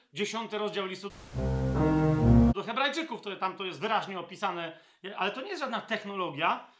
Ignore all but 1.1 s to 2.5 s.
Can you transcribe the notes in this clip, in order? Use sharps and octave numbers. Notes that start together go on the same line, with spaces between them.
C2 C3
D#3
C2 A#2 A#3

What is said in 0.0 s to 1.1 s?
Dziesiąty rozdział listu